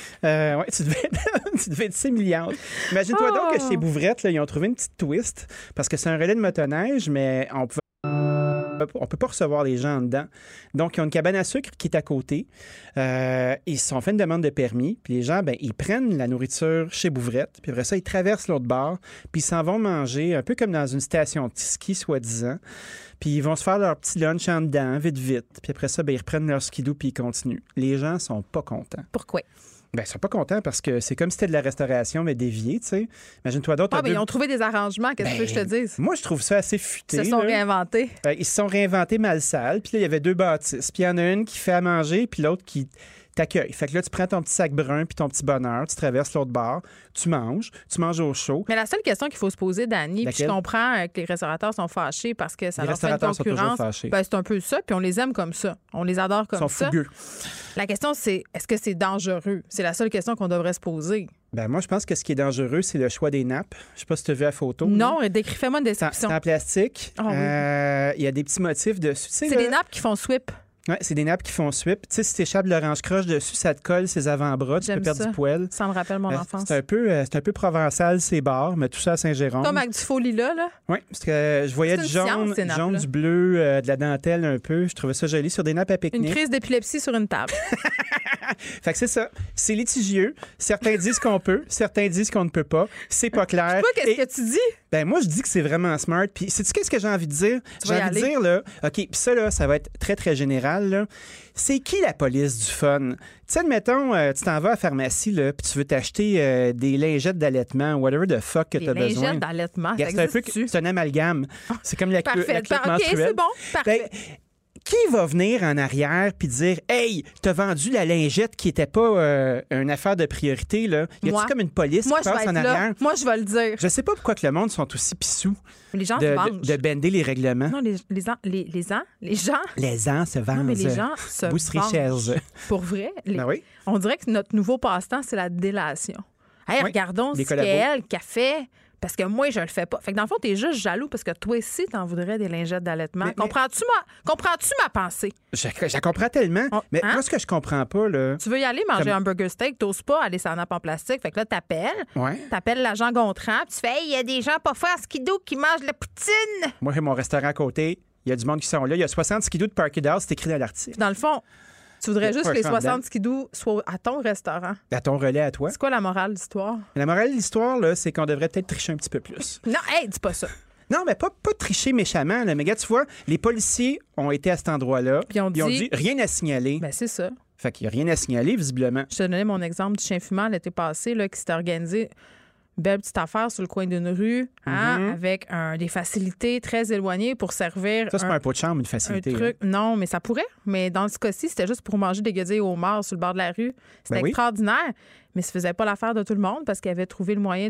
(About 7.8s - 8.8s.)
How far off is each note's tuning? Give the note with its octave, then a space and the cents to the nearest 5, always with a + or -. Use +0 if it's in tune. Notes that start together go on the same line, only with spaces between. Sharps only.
D3 +0 F#4 -35 E6 +0